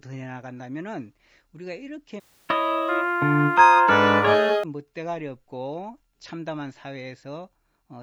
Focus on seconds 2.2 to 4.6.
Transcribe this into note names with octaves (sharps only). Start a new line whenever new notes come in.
E4 C#5 D#5
F4
D3
C5 A#5 D#6 G#6
G#2 G#3 D4 A4 B4 D5 F6
A3 G#4 C#5 D#5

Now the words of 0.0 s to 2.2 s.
더 해나간다면은 우리가 이렇게